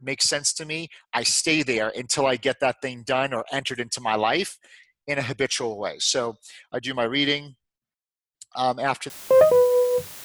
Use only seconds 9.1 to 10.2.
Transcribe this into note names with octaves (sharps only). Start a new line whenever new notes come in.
C5
D#5
B4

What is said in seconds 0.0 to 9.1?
makes sense to me, I stay there until I get that thing done or entered into my life in a habitual way. So I do my reading. Um, after